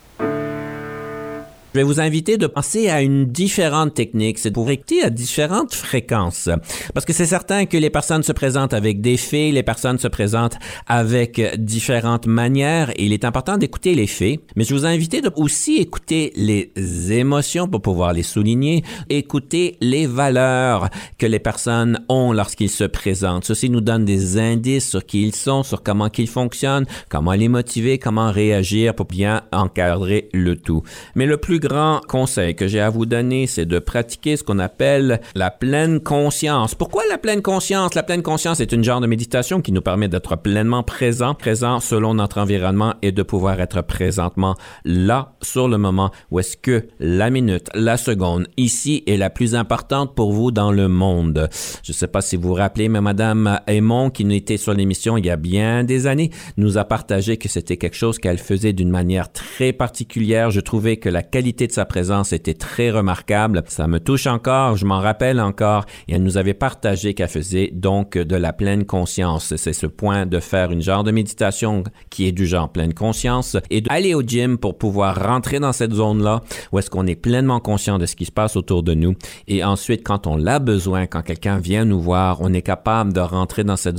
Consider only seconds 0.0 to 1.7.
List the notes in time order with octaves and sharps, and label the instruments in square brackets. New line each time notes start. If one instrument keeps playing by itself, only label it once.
[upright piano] A2 D3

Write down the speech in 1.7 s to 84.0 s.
vais vous inviter de penser à une différente technique, c'est pour écouter à différentes fréquences. Parce que c'est certain que les personnes se présentent avec des faits, les personnes se présentent avec différentes manières et il est important d'écouter les faits, mais je vous invite de aussi écouter les émotions pour pouvoir les souligner, écouter les valeurs que les personnes ont lorsqu'ils se présentent. Ceci nous donne des indices sur qui ils sont, sur comment qu'ils fonctionnent, comment les motiver, comment réagir pour bien encadrer le tout. Mais le plus grand conseil que j'ai à vous donner, c'est de pratiquer ce qu'on appelle la pleine conscience. Pourquoi la pleine conscience? La pleine conscience est une genre de méditation qui nous permet d'être pleinement présent, présent selon notre environnement et de pouvoir être présentement là, sur le moment, où est-ce que la minute, la seconde, ici est la plus importante pour vous dans le monde. Je ne sais pas si vous vous rappelez, mais Madame Aymon, qui était sur l'émission il y a bien des années, nous a que c'était quelque chose qu'elle faisait d'une manière très particulière. Je trouvais que la qualité de sa présence était très remarquable. Ça me touche encore, je m'en rappelle encore, et elle nous avait partagé qu'elle faisait donc de la pleine conscience. C'est ce point de faire une genre de méditation qui est du genre pleine conscience et d'aller au gym pour pouvoir rentrer dans cette zone-là où est-ce qu'on est pleinement conscient de ce qui se passe autour de nous. Et ensuite, quand on l'a besoin, quand quelqu'un vient nous voir, on est capable de rentrer dans cette